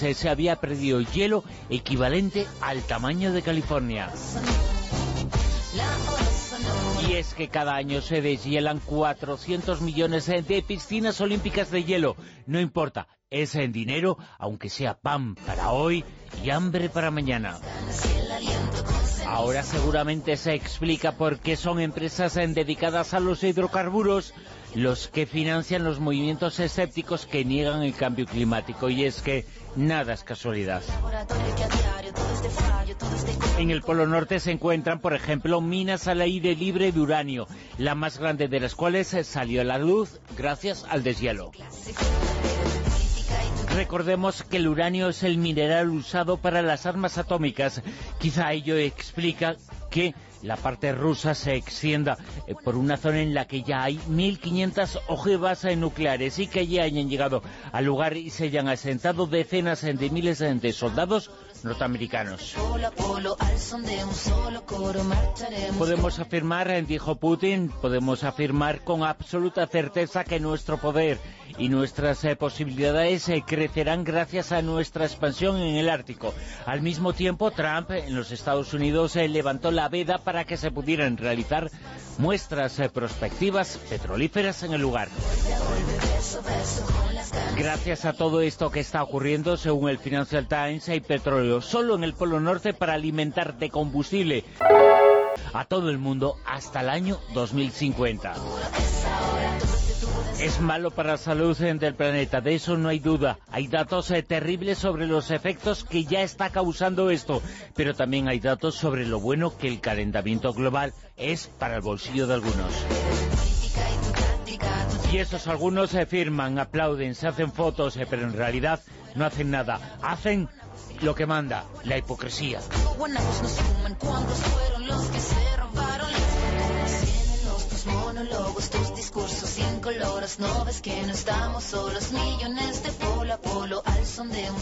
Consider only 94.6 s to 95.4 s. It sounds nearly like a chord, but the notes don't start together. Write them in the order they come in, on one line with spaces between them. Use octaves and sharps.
E5 F#5 G#4 A5 C#5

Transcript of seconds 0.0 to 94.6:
Se había perdido hielo equivalente al tamaño de California. Y es que cada año se deshielan 400 millones de piscinas olímpicas de hielo. No importa, es en dinero, aunque sea pan para hoy y hambre para mañana. Ahora seguramente se explica por qué son empresas dedicadas a los hidrocarburos los que financian los movimientos escépticos que niegan el cambio climático. Y es que nada es casualidad. En el Polo Norte se encuentran, por ejemplo, minas al aire libre de uranio, la más grande de las cuales salió a la luz gracias al deshielo. Recordemos que el uranio es el mineral usado para las armas atómicas. Quizá ello explica que la parte rusa se extienda eh, por una zona en la que ya hay 1.500 ojivas nucleares y que ya hayan llegado al lugar y se hayan asentado decenas de miles de soldados norteamericanos. Podemos afirmar, eh, dijo Putin, podemos afirmar con absoluta certeza que nuestro poder y nuestras eh, posibilidades crecerán gracias a nuestra expansión en el Ártico. Al mismo tiempo, Trump en los Estados Unidos levantó la veda para que se pudieran realizar muestras eh, prospectivas petrolíferas en el lugar. Gracias a todo esto que está ocurriendo, según el Financial Times, hay petróleo solo en el Polo Norte para alimentar de combustible